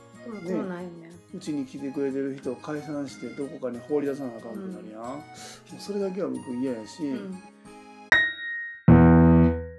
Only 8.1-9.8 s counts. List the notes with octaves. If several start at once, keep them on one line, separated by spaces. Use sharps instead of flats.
A#6
E2